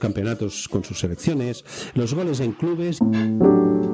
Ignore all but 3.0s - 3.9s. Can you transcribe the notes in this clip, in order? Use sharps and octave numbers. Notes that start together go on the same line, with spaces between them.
A2
F#3 A3 D4 G4